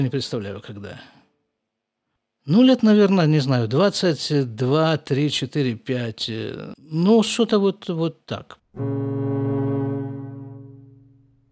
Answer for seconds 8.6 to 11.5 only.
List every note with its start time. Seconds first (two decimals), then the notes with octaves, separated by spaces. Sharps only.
8.76 A#2 C#3